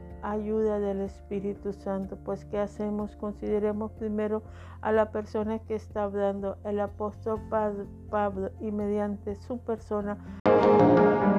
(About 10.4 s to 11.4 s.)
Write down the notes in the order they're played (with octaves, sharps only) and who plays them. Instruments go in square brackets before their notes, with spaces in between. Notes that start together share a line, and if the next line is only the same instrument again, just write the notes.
[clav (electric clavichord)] G#2 [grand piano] A#3
[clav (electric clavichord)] G#2
[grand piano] G#3
[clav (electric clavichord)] A#1
[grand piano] G#3 [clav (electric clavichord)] A#3
[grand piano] G3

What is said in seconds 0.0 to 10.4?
ayuda del Espíritu Santo. Pues ¿qué hacemos? Consideremos primero a la persona que está hablando, el apóstol Pablo, y mediante su persona